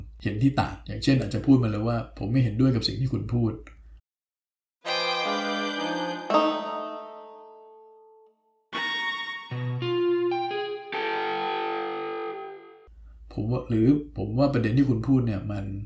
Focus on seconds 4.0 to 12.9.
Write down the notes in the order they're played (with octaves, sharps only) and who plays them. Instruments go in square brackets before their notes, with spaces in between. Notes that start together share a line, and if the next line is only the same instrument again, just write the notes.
[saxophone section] F3 D#5 [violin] B4 D6 [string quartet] C5 G5 G#5
[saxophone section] G#3 [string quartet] D4 G6 [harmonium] F5
[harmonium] F3 G#5 [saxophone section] D#4
[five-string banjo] A3 D#4
[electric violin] A#5 C#6
[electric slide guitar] B2
F4
G5
G#4
[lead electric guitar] G4 A4